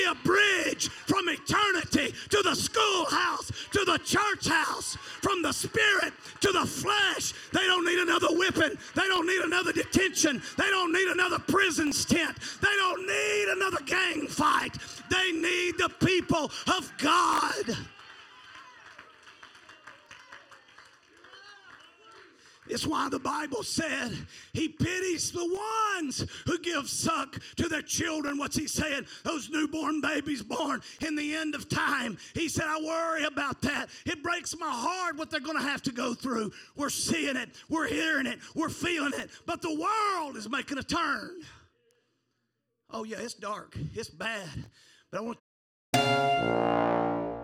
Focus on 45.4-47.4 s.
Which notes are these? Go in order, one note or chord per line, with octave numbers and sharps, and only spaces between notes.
C#3 F5
A#1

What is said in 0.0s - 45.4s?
a bridge from eternity to the schoolhouse, to the church house, from the spirit to the flesh. They don't need another whipping. They don't need another detention. They don't need another prison stint. They don't need another gang fight. They need the people of God. It's why the Bible said he pities the ones who give suck to their children. What's he saying? Those newborn babies born in the end of time. He said, I worry about that. It breaks my heart what they're going to have to go through. We're seeing it, we're hearing it, we're feeling it. But the world is making a turn. Oh, yeah, it's dark, it's bad. But I want